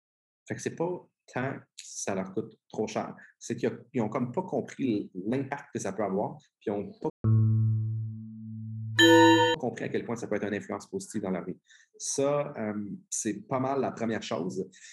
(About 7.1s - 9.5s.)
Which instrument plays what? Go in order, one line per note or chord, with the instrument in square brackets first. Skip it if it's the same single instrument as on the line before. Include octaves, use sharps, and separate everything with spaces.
[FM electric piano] A2
[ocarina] E4 [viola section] B4 A#5 [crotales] A6 G7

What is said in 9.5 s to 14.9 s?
compris à quel point ça peut être une influence positive dans leur vie. Ça, c'est pas mal la première chose.